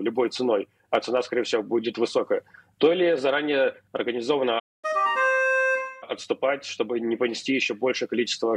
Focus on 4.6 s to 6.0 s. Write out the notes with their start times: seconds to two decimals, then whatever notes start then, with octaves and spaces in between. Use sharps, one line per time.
4.84 D#5
4.95 G4
5.06 A#5
5.16 C5